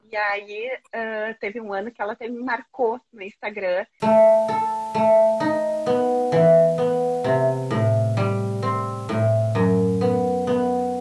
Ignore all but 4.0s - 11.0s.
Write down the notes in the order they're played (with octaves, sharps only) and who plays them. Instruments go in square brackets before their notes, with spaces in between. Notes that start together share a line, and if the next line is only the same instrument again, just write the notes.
[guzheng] A3
A4
A3
D#4
B3
E3
B3
C3
A2
G3
C4
A2
F#2
B3
B3